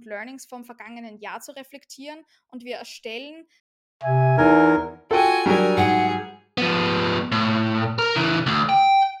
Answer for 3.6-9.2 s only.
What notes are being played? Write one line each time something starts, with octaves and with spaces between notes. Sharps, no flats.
C3 E5 G#5
E2 D#4 A#4 G#5
F4 F#4 A4 G5 G#5 D#7
F#3 G3 D4 G#4 A#4 D5 G#5
G#2 G#4 F#5
F3 B3
A2
A#4
C#3 E3
D2
G5